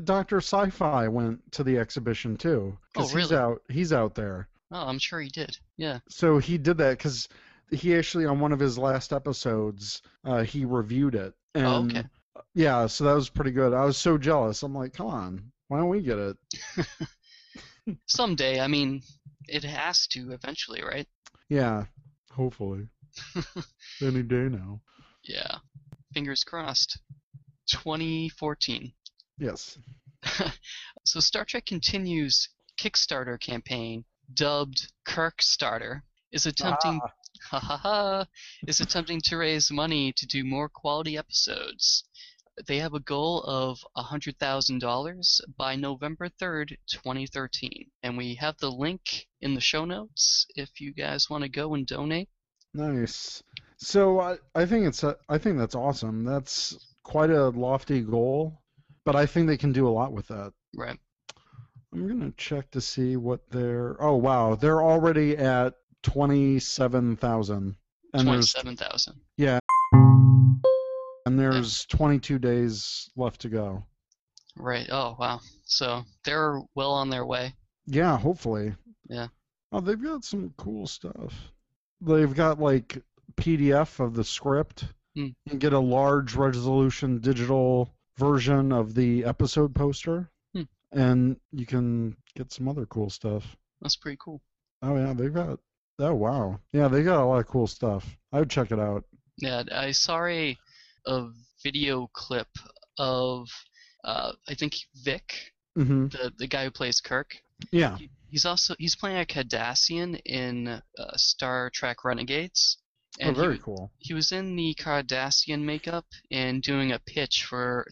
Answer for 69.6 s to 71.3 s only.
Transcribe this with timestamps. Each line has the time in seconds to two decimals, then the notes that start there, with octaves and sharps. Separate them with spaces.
69.69 C6
69.92 A2 C3
70.64 C5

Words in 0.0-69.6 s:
Doctor Sci-Fi went to the exhibition too. 'cause Oh, really? He's out. He's out there. Oh, I'm sure he did. Yeah. So he did that because he actually on one of his last episodes uh, he reviewed it. And, Oh, okay. Yeah, so that was pretty good. I was so jealous. I'm like, come on, why don't we get it? Someday. I mean, it has to eventually, right? Yeah, hopefully. Any day now. Yeah. Fingers crossed. 2014. Yes. So Star Trek Continues Kickstarter campaign, dubbed Kirkstarter, is attempting Ah. ha ha ha is attempting to raise money to do more quality episodes. They have a goal of $100,000 by November 3rd, 2013. And we have the link in the show notes if you guys want to go and donate. Nice. So I, I think it's a, I think that's awesome. That's quite a lofty goal, but I think they can do a lot with that. Right. I'm gonna check to see what they're. Oh wow, they're already at twenty-seven thousand, and there's 27,000. yeah,